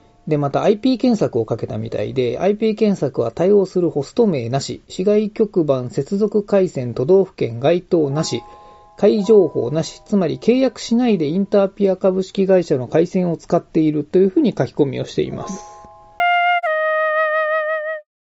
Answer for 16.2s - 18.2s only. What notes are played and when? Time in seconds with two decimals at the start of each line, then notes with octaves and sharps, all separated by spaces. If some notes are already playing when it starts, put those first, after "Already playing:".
Already playing: F5
16.63 F5
16.66 D#5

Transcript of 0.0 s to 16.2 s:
で、また IP 検索をかけたみたいで、IP 検索は対応するホスト名なし、市外局番接続回線都道府県該当なし、会情報なし、つまり契約しないでインターピア株式会社の回線を使っているというふうに書き込みをしています。